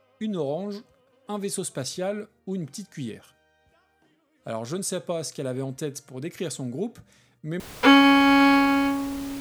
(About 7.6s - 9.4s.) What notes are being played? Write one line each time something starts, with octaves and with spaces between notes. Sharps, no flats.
C#4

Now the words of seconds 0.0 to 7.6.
une orange, un vaisseau spatial ou une petite cuillère. Alors je ne sais pas ce qu'elle avait en tête pour décrire son groupe, mais